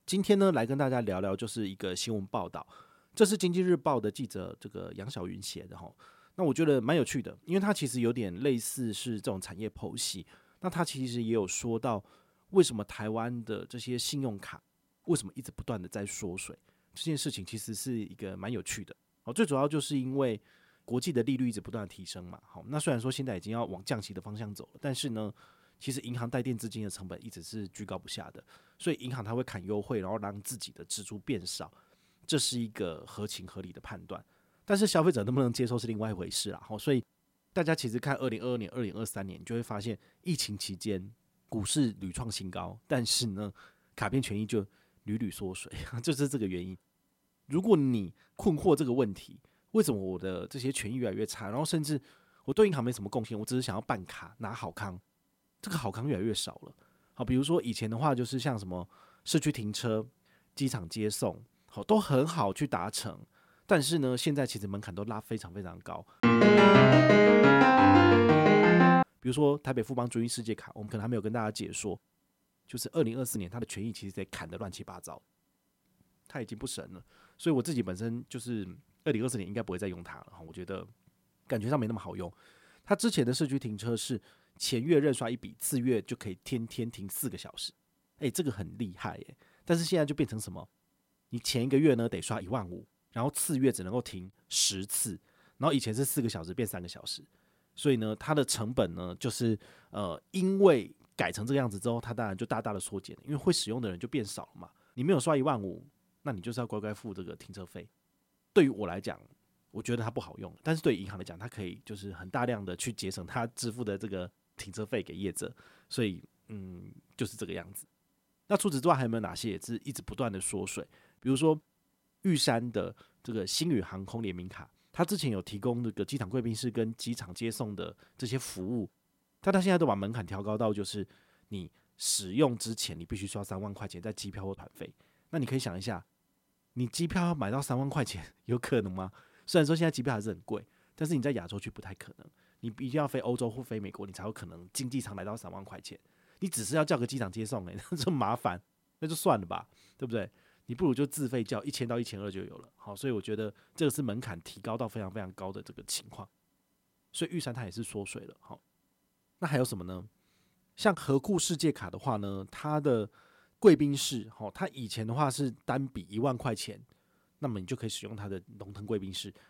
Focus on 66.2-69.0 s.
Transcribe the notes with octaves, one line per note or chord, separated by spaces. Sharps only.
A#2
G#3
G3
C3
D#4
G#3
A#3
C#3
C4
G2
F4
A#3
D#3
G#3
F3
C4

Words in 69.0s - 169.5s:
比如说台北富邦君悦世界卡，我们可能还没有跟大家解说，就是二零二四年它的权益其实在砍得乱七八糟，它已经不神了。所以我自己本身就是。二零二四年应该不会再用它了哈，我觉得感觉上没那么好用。它之前的社区停车是前月认刷一笔，次月就可以天天停四个小时，诶，这个很厉害耶。但是现在就变成什么？你前一个月呢得刷一万五，然后次月只能够停十次，然后以前是四个小时变三个小时，所以呢，它的成本呢就是呃，因为改成这个样子之后，它当然就大大的缩减了，因为会使用的人就变少了嘛。你没有刷一万五，那你就是要乖乖付这个停车费。对于我来讲，我觉得它不好用，但是对银行来讲，它可以就是很大量的去节省它支付的这个停车费给业者，所以嗯，就是这个样子。那除此之外，还有没有哪些也是一直不断的缩水？比如说玉山的这个星宇航空联名卡，它之前有提供这个机场贵宾室跟机场接送的这些服务，但它现在都把门槛调高到就是你使用之前，你必须刷三万块钱在机票或团费。那你可以想一下。你机票要买到三万块钱，有可能吗？虽然说现在机票还是很贵，但是你在亚洲区不太可能。你一定要飞欧洲或飞美国，你才有可能经济舱来到三万块钱。你只是要叫个机场接送，欸， 那这么麻烦，那就算了吧，对不对？你不如就自费叫一千到一千二就有了。好，所以我觉得这个是门槛提高到非常非常高的这个情况。所以玉山它也是缩水了。好，那还有什么呢？像合库世界卡的话呢，它的。贵宾室，好，它以前的话是单笔一万块钱，那么你就可以使用它的龙腾贵宾室。